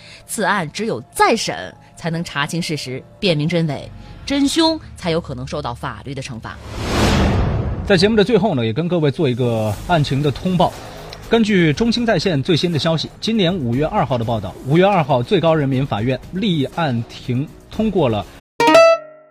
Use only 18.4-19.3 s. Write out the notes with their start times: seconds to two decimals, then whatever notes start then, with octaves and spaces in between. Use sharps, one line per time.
18.60 A#4
18.67 D#4
18.74 E5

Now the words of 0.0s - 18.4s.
此案只有再审才能查清事实、辨明真伪，真凶才有可能受到法律的惩罚。在节目的最后呢，也跟各位做一个案情的通报。根据中青在线最新的消息，今年五月二号的报道，五月二号，最高人民法院立案庭通过了